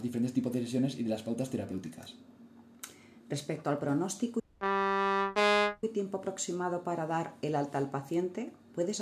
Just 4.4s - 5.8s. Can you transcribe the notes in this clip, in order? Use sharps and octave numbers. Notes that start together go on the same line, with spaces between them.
G3
G#3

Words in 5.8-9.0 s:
y tiempo aproximado para dar el alta al paciente, ¿puedes